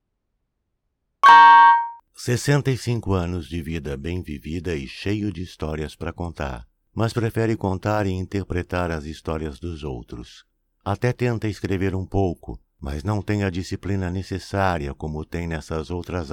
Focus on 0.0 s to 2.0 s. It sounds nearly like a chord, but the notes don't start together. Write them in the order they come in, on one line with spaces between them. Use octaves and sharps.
C#6 G6 A#5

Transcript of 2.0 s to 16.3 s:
65 anos de vida bem vivida e cheio de histórias para contar, mas prefere contar e interpretar as histórias dos outros. Até tenta escrever um pouco, mas não tem a disciplina necessária como tem nessas outras